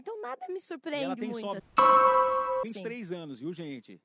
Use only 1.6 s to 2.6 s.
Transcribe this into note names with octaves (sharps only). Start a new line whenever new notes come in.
C5 B5 C#6 E6